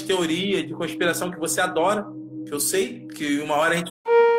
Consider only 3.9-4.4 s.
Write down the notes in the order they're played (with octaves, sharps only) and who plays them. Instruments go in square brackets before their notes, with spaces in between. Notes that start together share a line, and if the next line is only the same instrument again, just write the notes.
[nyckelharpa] A#4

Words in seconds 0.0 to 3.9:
teorias de conspiração que você adora, que eu sei, que uma hora a gente